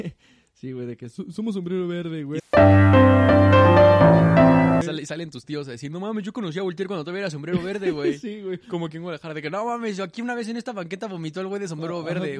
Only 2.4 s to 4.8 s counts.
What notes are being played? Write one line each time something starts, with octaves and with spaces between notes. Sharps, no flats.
D5
G2 E5
C4 C5
G2 D5
C5
F3
D5
A1 D5
C4 E5